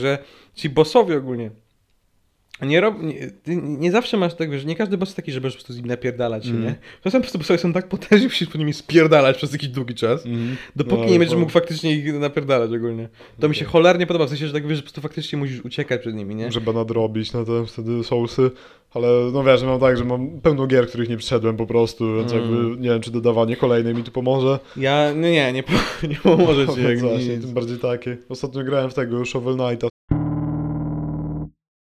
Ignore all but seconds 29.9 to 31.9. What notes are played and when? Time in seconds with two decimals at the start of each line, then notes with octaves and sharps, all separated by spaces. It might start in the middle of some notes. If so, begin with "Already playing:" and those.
30.11 D#1 A#2 D#3 D4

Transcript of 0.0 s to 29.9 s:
że ci bossowie ogólnie nie, rob, nie, nie zawsze masz tak, że nie każdy boss jest taki, że będziesz po prostu z nim napierdalać Mm. nie? Czasem po prostu bossowie są tak potężni, że musisz po nimi spierdalać przez jakiś długi czas, Mhm. dopóki No, nie będziesz bo- mógł faktycznie ich napierdalać ogólnie. To mi się cholernie podoba, w sensie, że tak wiesz, że po prostu faktycznie musisz uciekać przed nimi, nie? Żeby nadrobić na te wtedy sousy. Ale no wiesz, mam tak, że mam pełno gier, których nie przeszedłem po prostu, więc Mm. jakby nie wiem, czy dodawanie kolejnej mi tu pomoże. Ja, nie, nie, nie, po- nie pomoże ci jak Właśnie, tym bardziej takie. Ostatnio grałem w tego Shovel Knighta